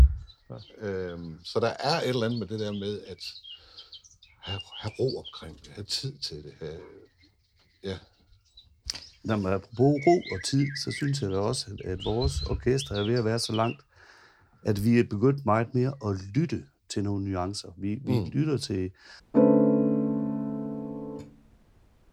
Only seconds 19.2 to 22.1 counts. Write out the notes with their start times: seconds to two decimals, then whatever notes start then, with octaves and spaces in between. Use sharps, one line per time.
19.34 D3 A3 C#4 B4 C5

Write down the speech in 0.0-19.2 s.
Ja. Øhm, så der er et eller andet med det der med at have, have ro omkring det, have tid til det. Have, ja, Når man apropos ro og tid, så synes jeg da også, at, at vores orkester er ved at være så langt, at vi er begyndt meget mere at lytte til nogle nuancer. Vi, vi mm. lytter til,